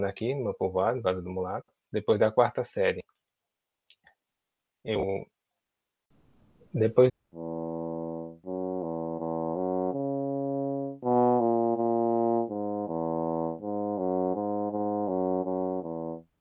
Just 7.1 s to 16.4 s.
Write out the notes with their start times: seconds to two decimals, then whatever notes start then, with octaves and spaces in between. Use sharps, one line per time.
7.34 E2
8.46 F#2
8.82 E2
9.19 E2
9.55 F#2
9.93 C#3
11.03 B2
11.40 A#2
11.77 A#2
12.50 G#2
12.87 E2
13.61 G#2
13.98 F#2
14.35 G#2
14.71 G#2
15.08 F#2
15.45 F#2
15.82 E2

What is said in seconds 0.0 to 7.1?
aqui no meu povoado, Vaza do Mulato. Depois da quarta série, eu depois